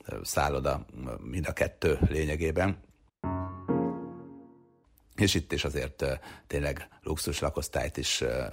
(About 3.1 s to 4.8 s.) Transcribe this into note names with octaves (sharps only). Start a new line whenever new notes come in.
F#2
C#3 F3 A#3 C#4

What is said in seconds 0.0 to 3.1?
szálloda mind a kettő lényegében.